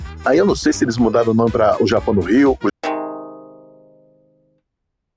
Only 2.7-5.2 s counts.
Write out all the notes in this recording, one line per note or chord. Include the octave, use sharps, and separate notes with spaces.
C3 D#3 G#3